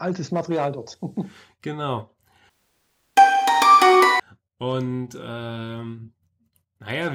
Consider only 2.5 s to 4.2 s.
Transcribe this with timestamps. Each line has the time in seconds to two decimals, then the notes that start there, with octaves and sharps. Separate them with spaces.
3.17 G5
3.47 A#5
3.62 D6
3.82 F#4
4.02 B5